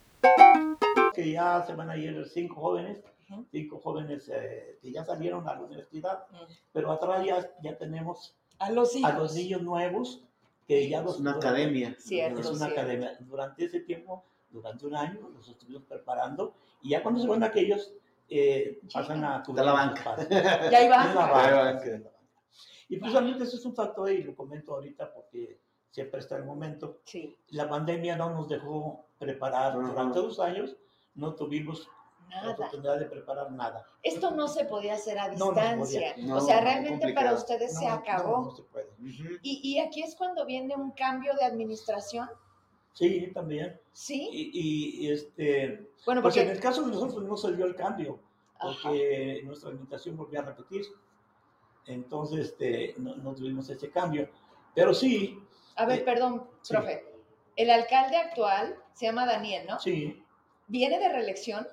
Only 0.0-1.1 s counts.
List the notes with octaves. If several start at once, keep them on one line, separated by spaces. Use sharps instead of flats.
C5 F#5 A5
E4 F#4 F#5 G5
D#4
G#4 A#5
F4 G4 A4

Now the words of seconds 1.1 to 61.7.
que ya se van a ir cinco jóvenes, Ujú. cinco jóvenes eh, que ya salieron a la universidad, Mm. pero atrás ya, ya tenemos A los hijos. a los niños nuevos que ya los... Es una academia. Cierto. Es una cierto. academia. Durante ese tiempo, durante un año, los estuvimos preparando y ya cuando se van aquellos, eh, pasan a cubrir la los banca. Ya iba. Es la banca. Y precisamente eso es un factor, y lo comento ahorita porque se presta el momento. Sí. La pandemia no nos dejó preparar. Durante dos años no tuvimos la Nada. oportunidad de preparar nada. Esto no se podía hacer a No, no distancia. podía. No, o sea, realmente para ustedes se No, acabó. No, no se puede. Ujú. Y, y aquí es cuando viene un cambio de administración. Sí, también. Sí. Y, y, este, Bueno, pues en porque. el caso de nosotros no se dio el cambio, Ajá. porque nuestra invitación volvió a repetir. Entonces, este, no, no tuvimos ese cambio. Pero sí, A ver, eh, perdón, sí. profe. El alcalde actual se llama Daniel, ¿no? sí, Viene de reelección.